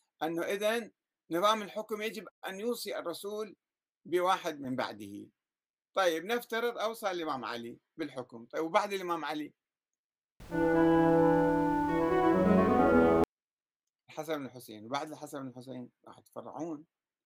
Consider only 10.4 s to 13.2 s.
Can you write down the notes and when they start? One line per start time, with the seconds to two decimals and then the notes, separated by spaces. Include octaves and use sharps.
10.51 E3 D4
10.74 E4
10.97 D4
11.88 E3 F#4
11.99 E4
12.10 F#4
12.22 E4
12.33 F#2 F#3
12.44 G#3
12.56 A3
12.67 B3
12.78 E2 C#4
12.93 B3
13.08 A3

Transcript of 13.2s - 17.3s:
الحسن بن الحسين. وبعد الحسن بن الحسين راح يتفرعون